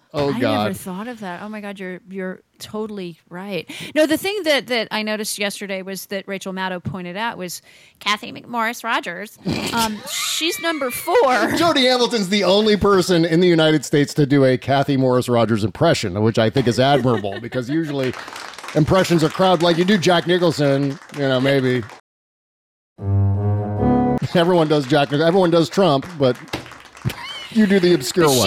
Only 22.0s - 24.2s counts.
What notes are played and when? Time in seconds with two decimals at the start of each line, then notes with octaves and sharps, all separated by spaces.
23.00 G2
23.39 G#2
23.78 C#2 B3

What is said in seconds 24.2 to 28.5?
everyone does Jack Nicholson, everyone does Trump, but you do the obscure one.